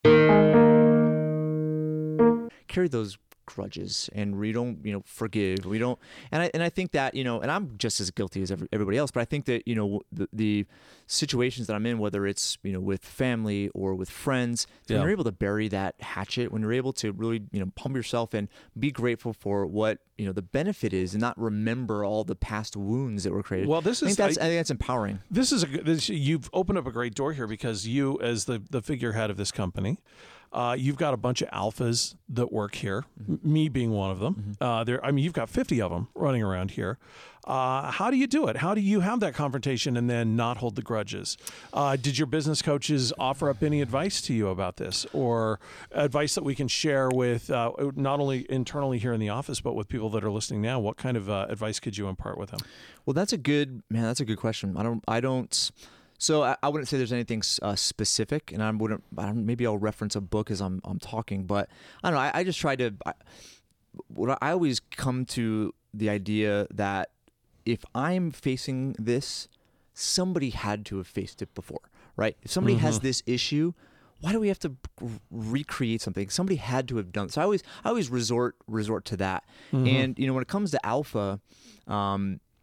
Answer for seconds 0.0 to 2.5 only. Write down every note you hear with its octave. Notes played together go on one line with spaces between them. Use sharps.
D#3 A#3
G#3
A#3
A#3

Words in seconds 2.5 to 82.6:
carry those grudges and we don't you know forgive we don't and I and I think that you know and I'm just as guilty as every, everybody else but I think that you know the, the situations that I'm in whether it's you know with family or with friends Yeah. when you're able to bury that hatchet when you're able to really you know pump yourself and be grateful for what you know the benefit is and not remember all the past wounds that were created Well, this I is- think that's I- I think that's empowering This is a this, you've opened up a great door here because you, as the the figurehead of this company, uh, you've got a bunch of alphas that work here. m- Me being one of them. Uh, there, I mean, you've got fifty of them running around here. Uh, how do you do it? How do you have that confrontation and then not hold the grudges? Uh, did your business coaches offer up any advice to you about this, or advice that we can share with uh, not only internally here in the office, but with people that are listening now? What kind of uh, advice could you impart with them? Well, that's a good man. That's a good question. I don't. I don't. So I, I wouldn't say there's anything uh, specific, and I wouldn't. I don't, maybe I'll reference a book as I'm I'm talking, but I don't know. I, I just try to. I, what I always come to the idea that if I'm facing this, somebody had to have faced it before, right? If somebody has this issue, why do we have to recreate something? Somebody had to have done. It. So I always I always resort resort to that. And you know when it comes to alpha, um,